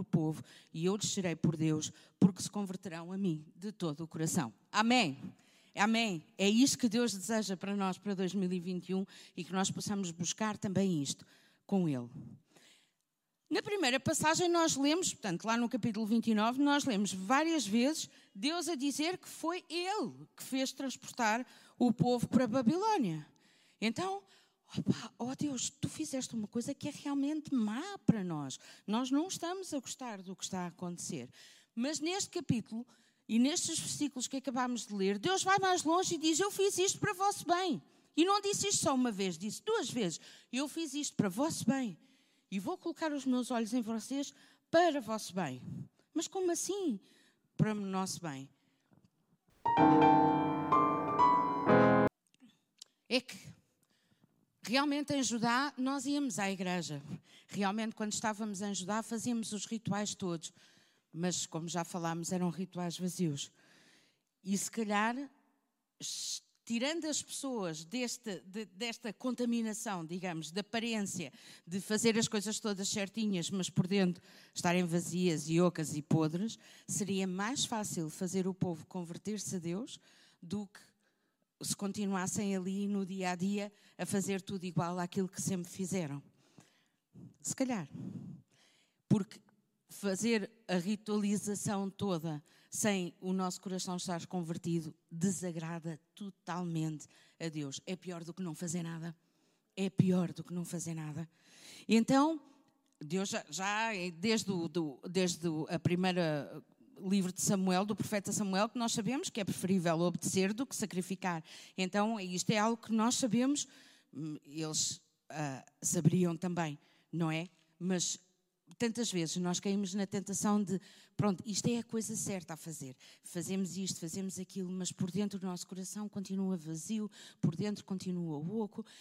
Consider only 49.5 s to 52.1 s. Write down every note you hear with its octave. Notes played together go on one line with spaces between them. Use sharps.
A#5
G1 F#2 D#3 G5 A5
G5 A5
C6 D6
D6
B5 C#6
E2 B2 G#3 C4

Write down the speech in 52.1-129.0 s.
É que Realmente em Judá nós íamos à igreja. Realmente quando estávamos em Judá fazíamos os rituais todos. Mas como já falámos, eram rituais vazios. E se calhar, tirando as pessoas deste, de, desta contaminação, digamos, de aparência, de fazer as coisas todas certinhas, mas por dentro estarem vazias e ocas e podres, seria mais fácil fazer o povo converter-se a Deus do que se continuassem ali no dia a dia a fazer tudo igual àquilo que sempre fizeram. Se calhar. Porque fazer a ritualização toda sem o nosso coração estar convertido desagrada totalmente a Deus. É pior do que não fazer nada. É pior do que não fazer nada. Então, Deus já, já desde, o, do, desde a primeira livro de Samuel, do profeta Samuel, que nós sabemos que é preferível obedecer do que sacrificar. Então, isto é algo que nós sabemos, hum, eles uh, saberiam também, não é? Mas tantas vezes nós caímos na tentação de, pronto, isto é a coisa certa a fazer. Fazemos isto, fazemos aquilo, mas por dentro do nosso coração continua vazio, por dentro continua oco.